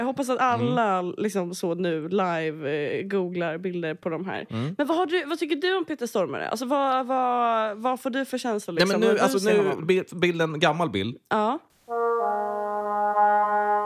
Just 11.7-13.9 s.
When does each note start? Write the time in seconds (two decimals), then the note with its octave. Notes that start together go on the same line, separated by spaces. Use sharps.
11.89 A#3
12.20 G#3
12.83 G#3
13.14 G#3
13.45 G#3